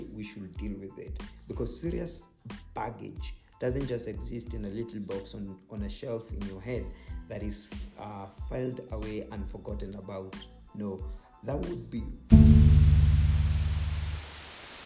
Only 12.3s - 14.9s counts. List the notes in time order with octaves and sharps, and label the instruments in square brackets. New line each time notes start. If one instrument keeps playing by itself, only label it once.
[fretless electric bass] F#1 D2 A3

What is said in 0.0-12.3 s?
we should deal with it. Because serious baggage doesn't just exist in a little box on, on a shelf in your head that is uh, filed away and forgotten about. No, that would be